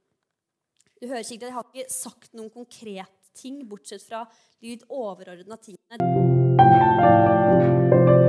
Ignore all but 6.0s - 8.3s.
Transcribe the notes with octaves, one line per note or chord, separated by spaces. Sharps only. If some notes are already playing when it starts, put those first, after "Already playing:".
Already playing: C3 F3 F5
C3 F3
A2 F3 G5
A5
F5
F3 D5
A2
D5
C3 F3
C3 F3 C5
D5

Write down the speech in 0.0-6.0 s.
Du hører sikkert at Jeg har ikke sagt noen konkret ting, bortsett fra litt overordna tingene.